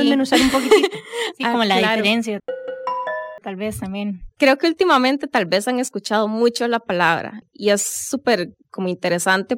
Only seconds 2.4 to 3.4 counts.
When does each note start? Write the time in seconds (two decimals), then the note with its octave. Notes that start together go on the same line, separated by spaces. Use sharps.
2.48 C5
2.68 C5
2.87 B5
3.07 D#5